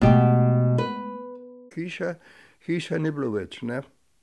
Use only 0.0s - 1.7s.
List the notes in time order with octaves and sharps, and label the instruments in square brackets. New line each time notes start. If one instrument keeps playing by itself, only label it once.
[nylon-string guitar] B2 G4 [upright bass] G#3 A3
[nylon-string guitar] B4